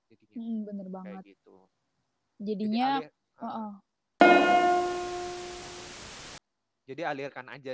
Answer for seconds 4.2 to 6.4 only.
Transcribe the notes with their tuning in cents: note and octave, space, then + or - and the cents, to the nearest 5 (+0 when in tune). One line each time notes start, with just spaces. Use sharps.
F4 +35